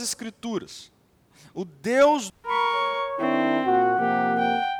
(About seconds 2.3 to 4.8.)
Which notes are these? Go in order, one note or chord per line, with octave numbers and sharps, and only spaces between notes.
A#4 B5 C#6
C#5
D#3 C4 D4 E4
A#2 F#4 F#5
C3 F3 A#3 G4
G5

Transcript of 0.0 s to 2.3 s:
Escrituras, o Deus